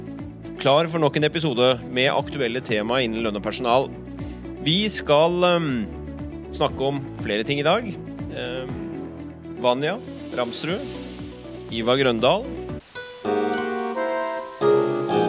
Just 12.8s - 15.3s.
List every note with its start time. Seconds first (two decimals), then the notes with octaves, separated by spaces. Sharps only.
12.96 B4
13.25 G#2 A#3 F#4 G4
13.53 F#5 C6
13.96 E4 C5 A#5
14.61 C#2 C3 D4 G#4 A#4
15.09 A#1 G#2 B2 G5 G#5